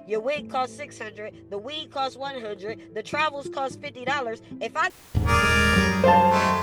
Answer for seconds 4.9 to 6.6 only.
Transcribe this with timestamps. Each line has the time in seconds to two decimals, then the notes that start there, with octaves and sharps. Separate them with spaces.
5.15 D#1 G#2
5.26 G#4 A#4 D5
5.39 D#1 G#3
5.75 F#2 F#3 G3
6.04 C5 F5 A5
6.31 D#3 G#3 A3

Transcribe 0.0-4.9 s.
your wig cost 600, the weed cost 100, the travels cost $50. If I